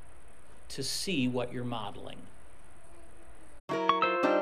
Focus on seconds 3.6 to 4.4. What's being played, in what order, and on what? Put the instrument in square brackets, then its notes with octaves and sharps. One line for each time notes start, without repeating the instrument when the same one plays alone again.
[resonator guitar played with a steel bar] F#3 E4 A#4
[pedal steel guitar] C#6
F4 C5 E6
[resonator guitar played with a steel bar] G3 D4 D#4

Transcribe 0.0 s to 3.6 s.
to see what you're modeling.